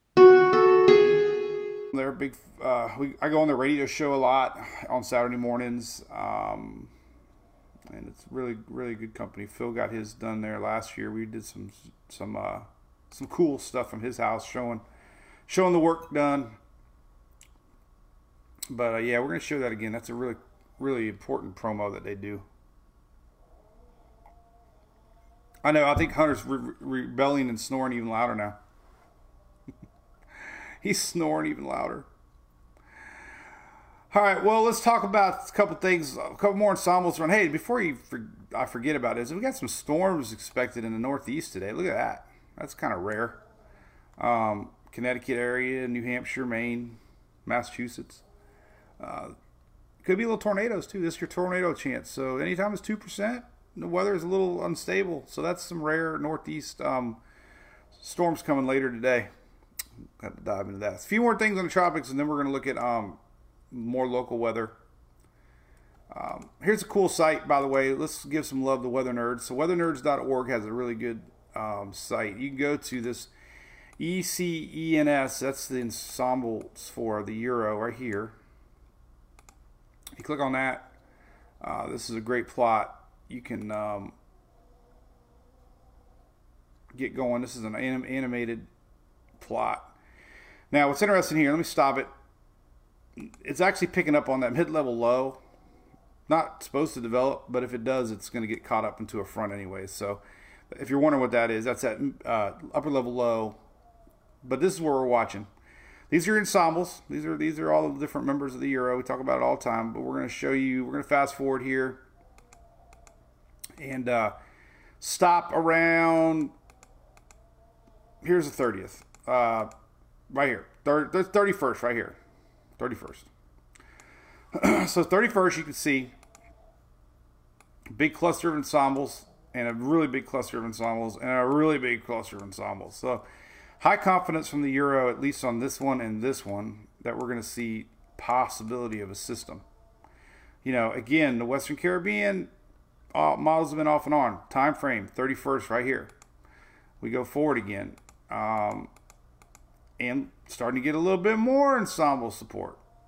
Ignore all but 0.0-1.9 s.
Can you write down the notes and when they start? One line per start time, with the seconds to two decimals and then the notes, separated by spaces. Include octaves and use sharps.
0.17 F#4
0.53 A4
0.88 G#4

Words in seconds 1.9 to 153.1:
They're big. Uh, we, I go on the radio show a lot on Saturday mornings. Um, and it's really really good company. Phil got his done there last year. We did some some uh, some cool stuff from his house, showing showing the work done. But uh, yeah, we're gonna show that again. That's a really really important promo that they do. I know. I think Hunter's re- rebelling and snoring even louder now. He's snoring even louder. All right, well, let's talk about a couple things, a couple more ensembles run. Hey, before you for, I forget about this, we got some storms expected in the Northeast today. Look at that. That's kind of rare. Um, Connecticut area, New Hampshire, Maine, Massachusetts. Uh, could be a little tornadoes too. This is your tornado chance. So anytime it's two percent, the weather is a little unstable. So that's some rare Northeast um, storms coming later today. have to dive into that. A few more things on the tropics, and then we're going to look at um, more local weather. Um, here's a cool site, by the way. Let's give some love to Weather Nerds. So, weathernerds.org has a really good um, site. You can go to this ECENS, that's the ensembles for the Euro right here. You click on that. Uh, this is a great plot. You can um, get going. This is an anim- animated plot. Now, what's interesting here, let me stop it. It's actually picking up on that mid level low. Not supposed to develop, but if it does, it's going to get caught up into a front anyway. So, if you're wondering what that is, that's that uh, upper level low. But this is where we're watching. These are ensembles. These are these are all the different members of the Euro. We talk about it all the time, but we're going to show you. We're going to fast forward here and uh, stop around. Here's the 30th, uh, right here. Third, 31st, right here. 31st. so 31st, you can see big cluster of ensembles and a really big cluster of ensembles and a really big cluster of ensembles. So high confidence from the Euro, at least on this one and this one, that we're going to see possibility of a system. You know, again, the Western Caribbean uh, models have been off and on. Time frame 31st right here. We go forward again, um, and starting to get a little bit more ensemble support.